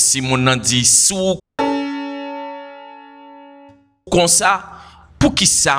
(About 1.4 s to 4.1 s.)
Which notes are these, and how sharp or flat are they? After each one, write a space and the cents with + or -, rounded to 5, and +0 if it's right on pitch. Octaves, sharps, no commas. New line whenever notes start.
C#4 +25 A4 +35